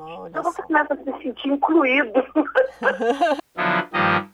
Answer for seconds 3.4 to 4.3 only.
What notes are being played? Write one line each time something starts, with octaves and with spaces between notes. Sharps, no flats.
D3 F3 F#3 B3 E4 F4
G2 D#3 F3 A#3 G4 D#5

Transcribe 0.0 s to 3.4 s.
então você começa a se sentir incluído.